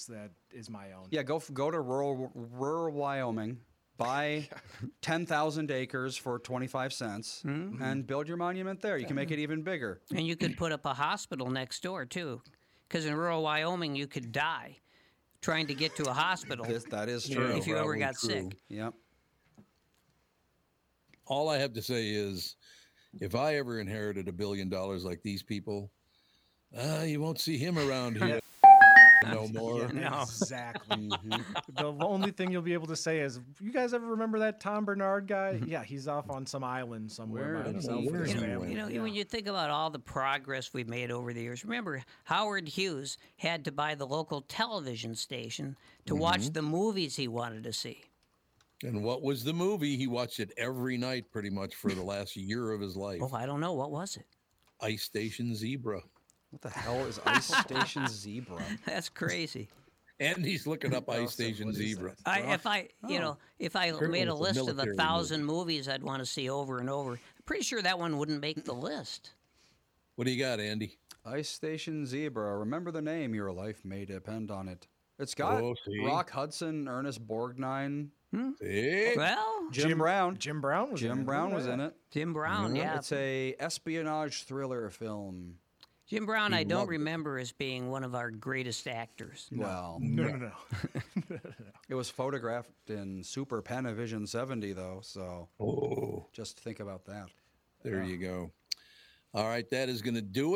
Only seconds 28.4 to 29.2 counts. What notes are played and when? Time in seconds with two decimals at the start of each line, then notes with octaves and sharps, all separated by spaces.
28.64 G5
28.81 G#6
28.96 A#6